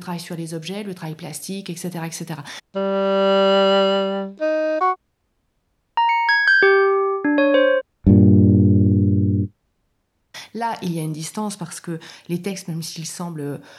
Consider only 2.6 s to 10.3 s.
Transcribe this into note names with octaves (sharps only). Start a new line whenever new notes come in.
G3
D#4
F#4
A#5
C#7
G#6
G6
G4
D4
C#5
C5
G2 A#2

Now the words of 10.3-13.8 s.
Là, il y a une distance parce que les textes, même s'ils semblent